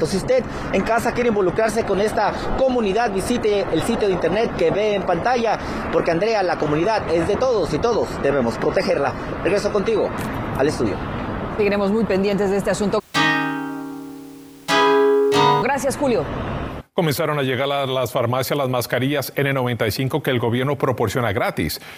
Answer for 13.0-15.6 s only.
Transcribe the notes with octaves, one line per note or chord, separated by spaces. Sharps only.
D#3 C#4 G4 D#5
C#4 E4 G4 G#4 B4
D3 A#3 B3